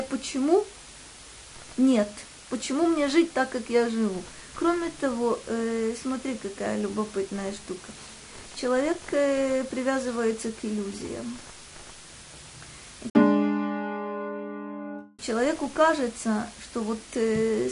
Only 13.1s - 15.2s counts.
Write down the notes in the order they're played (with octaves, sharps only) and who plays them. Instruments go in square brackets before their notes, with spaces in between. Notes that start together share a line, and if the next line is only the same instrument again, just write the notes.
[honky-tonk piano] G#3 D4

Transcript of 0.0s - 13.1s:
почему нет, почему мне жить так, как я живу. Кроме того, э, смотри, какая любопытная штука. Человек э, привязывается к иллюзиям. И